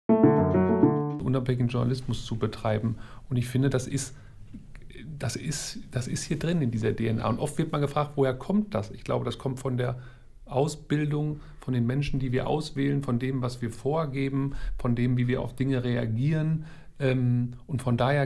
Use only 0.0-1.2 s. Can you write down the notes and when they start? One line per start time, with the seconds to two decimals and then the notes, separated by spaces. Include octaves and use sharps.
0.09 A3
0.23 D3
0.38 F#2
0.54 F#3
0.69 A3
0.83 D3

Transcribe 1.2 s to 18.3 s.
unabhängigen Journalismus zu betreiben. Und ich finde, das ist das ist, das ist hier drin in dieser DNA. Und oft wird man gefragt, woher kommt das? Ich glaube, das kommt von der Ausbildung, von den Menschen, die wir auswählen, von dem, was wir vorgeben, von dem, wie wir auf Dinge reagieren. Ähm, und von daher